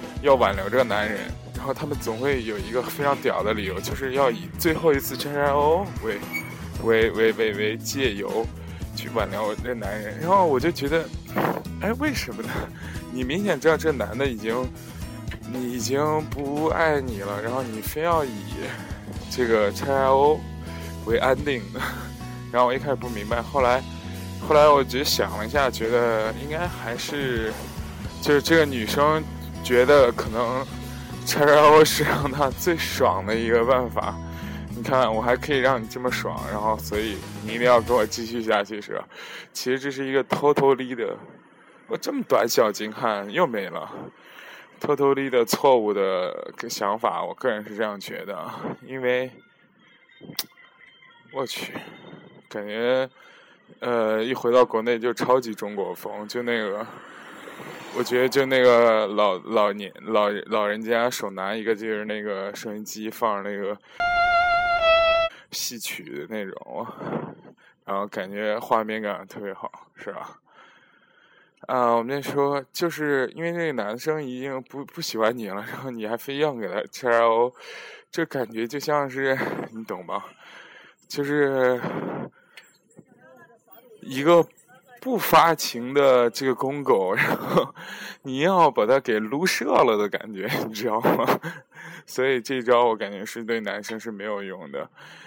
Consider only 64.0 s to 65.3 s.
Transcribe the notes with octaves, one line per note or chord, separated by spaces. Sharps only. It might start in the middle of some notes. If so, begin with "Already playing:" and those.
Already playing: F5
E5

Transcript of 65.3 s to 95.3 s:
戏曲的那种，然后感觉画面感特别好，是吧？啊，我们那说，就是因为那个男生已经不不喜欢你了，然后你还非要给他 X O，这感觉就像是你懂吧？就是一个不发情的这个公狗，然后你要把它给撸射了的感觉，你知道吗？所以这招我感觉是对男生是没有用的，